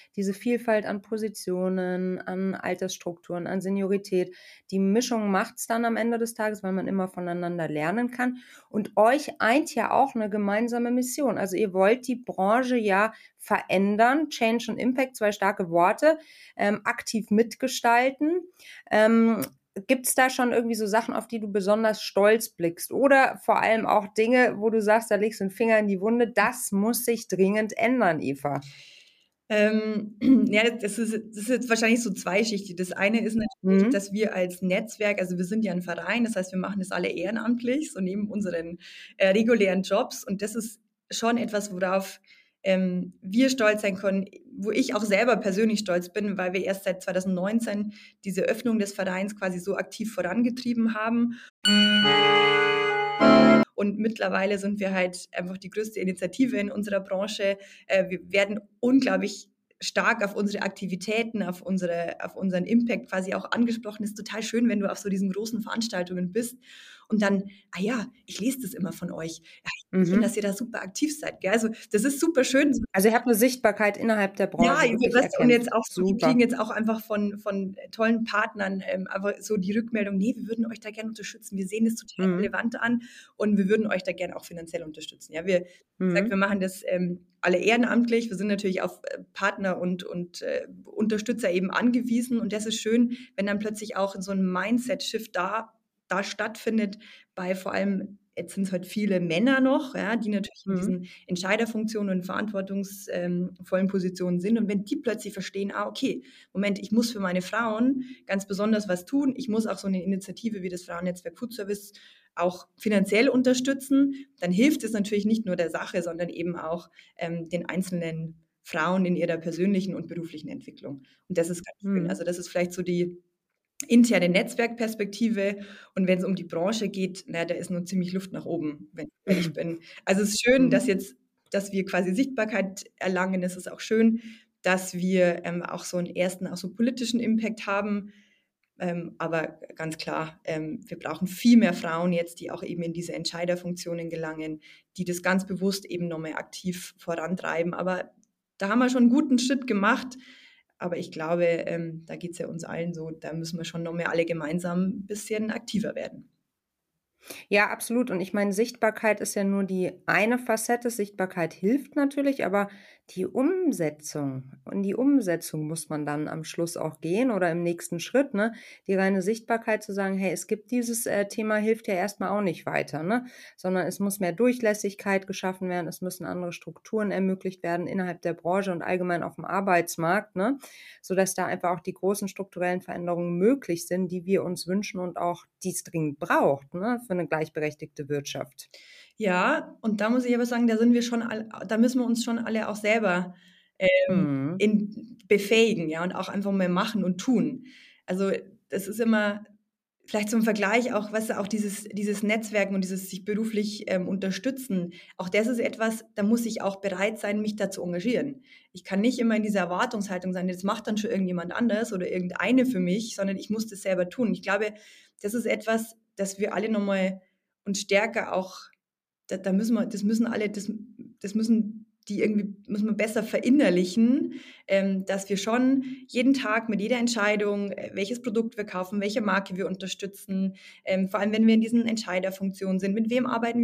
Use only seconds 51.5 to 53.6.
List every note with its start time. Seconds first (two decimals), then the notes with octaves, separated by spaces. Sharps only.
51.65 G#3 F#6
52.04 D3 G#4
53.20 D2 C4 C#4 E4 C6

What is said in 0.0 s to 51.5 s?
diese Vielfalt an Positionen, an Altersstrukturen, an Seniorität. Die Mischung macht's dann am Ende des Tages, weil man immer voneinander lernen kann. Und euch eint ja auch eine gemeinsame Mission. Also ihr wollt die Branche ja verändern, Change und Impact, zwei starke Worte, ähm, aktiv mitgestalten. Ähm, Gibt es da schon irgendwie so Sachen, auf die du besonders stolz blickst? Oder vor allem auch Dinge, wo du sagst, da legst du einen Finger in die Wunde, das muss sich dringend ändern, Eva? Ähm, ja, das ist, das ist jetzt wahrscheinlich so zweischichtig. Das eine ist natürlich, mhm. dass wir als Netzwerk, also wir sind ja ein Verein, das heißt, wir machen das alle ehrenamtlich, so neben unseren äh, regulären Jobs. Und das ist schon etwas, worauf ähm, wir stolz sein können, wo ich auch selber persönlich stolz bin, weil wir erst seit 2019 diese Öffnung des Vereins quasi so aktiv vorangetrieben haben.